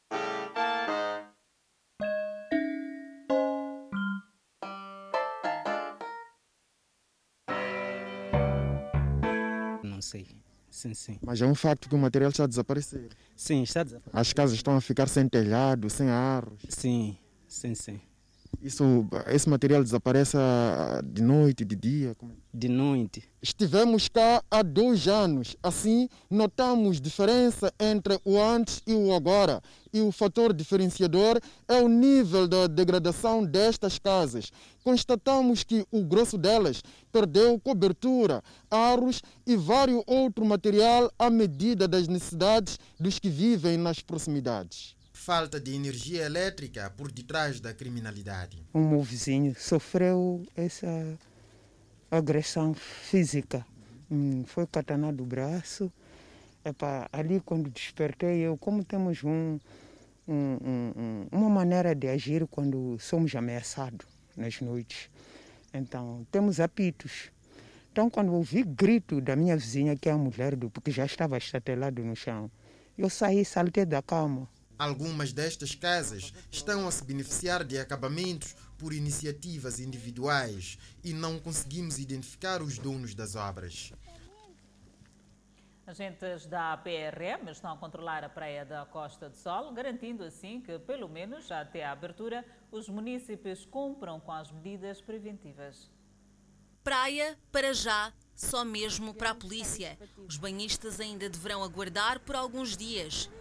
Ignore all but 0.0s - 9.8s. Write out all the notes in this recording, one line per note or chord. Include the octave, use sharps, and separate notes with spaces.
A2 C#3 G3 G4
A2 A#3 A5
G#2 D#4 C5
G#3 D#5 G#6 E7
C#4 D#4 E5 A#6
C#4 C5 D#5 G#5 C6
G3 F6 G7
G3
A4 C5 D5 E5
D#3 F5 G#5 A5
G#3 D4 F4 A4
A#4
G2 B2 G3 G5 E6 A#6
C#2 B4 D5 F#5
C#2
A3 E4 A4 B4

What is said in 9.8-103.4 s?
não sei. Sim, sim. Mas é um facto que o material está a desaparecer. Sim, está a desaparecer. As casas estão a ficar sem telhado, sem arros. Sim, sim, sim. Isso, esse material desaparece de noite, de dia? Como... De noite. Estivemos cá há dois anos. Assim, notamos diferença entre o antes e o agora. E o fator diferenciador é o nível da degradação destas casas. Constatamos que o grosso delas perdeu cobertura, aros e vários outro material à medida das necessidades dos que vivem nas proximidades falta de energia elétrica por detrás da criminalidade. O meu vizinho sofreu essa agressão física. Hum, foi catanado o braço. Epa, ali quando despertei, eu, como temos um, um, um, uma maneira de agir quando somos ameaçados nas noites. Então, temos apitos. Então, quando ouvi grito da minha vizinha, que é a mulher do, porque já estava estatelado no chão, eu saí, saltei da cama. Algumas destas casas estão a se beneficiar de acabamentos por iniciativas individuais e não conseguimos identificar os donos das obras. Agentes da PRM estão a controlar a praia da Costa do Sol, garantindo assim que, pelo menos até a abertura, os municípios cumpram com as medidas preventivas. Praia, para já, só mesmo para a polícia. Os banhistas ainda deverão aguardar por alguns dias.